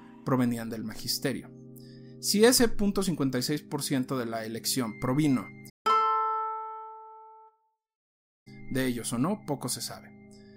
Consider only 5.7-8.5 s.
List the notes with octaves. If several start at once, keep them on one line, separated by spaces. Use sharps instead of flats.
A4 C6